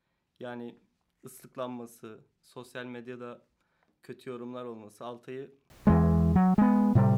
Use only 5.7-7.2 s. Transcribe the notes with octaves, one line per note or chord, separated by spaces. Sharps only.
E2 E3 G#3
F#3
G#3 B3
A2 C3 G3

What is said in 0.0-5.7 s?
Yani ıslıklanması, sosyal medyada kötü yorumlar olması Altay'ı